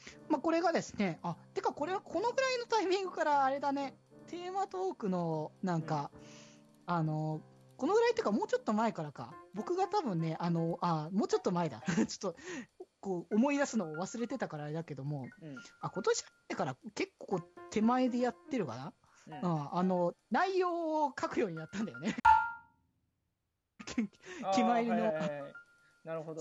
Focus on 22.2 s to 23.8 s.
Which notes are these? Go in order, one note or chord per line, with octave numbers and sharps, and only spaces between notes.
A5 A#5 F6